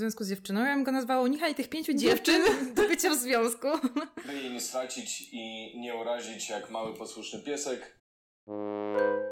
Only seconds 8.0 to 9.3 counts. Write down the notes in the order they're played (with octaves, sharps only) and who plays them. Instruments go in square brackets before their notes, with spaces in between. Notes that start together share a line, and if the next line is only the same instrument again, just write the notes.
[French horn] G#2
[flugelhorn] B4 [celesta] C5 G6